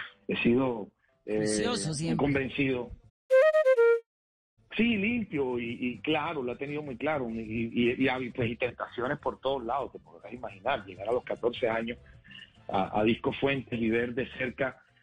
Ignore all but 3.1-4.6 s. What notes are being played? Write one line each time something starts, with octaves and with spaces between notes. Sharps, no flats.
C5
D#5
D#5
C5
A#4